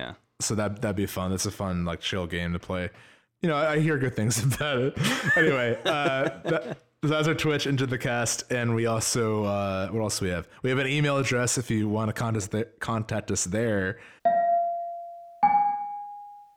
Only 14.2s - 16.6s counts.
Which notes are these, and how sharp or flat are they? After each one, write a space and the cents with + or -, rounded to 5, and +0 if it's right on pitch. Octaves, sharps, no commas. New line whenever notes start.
F5 -25
G#5 -20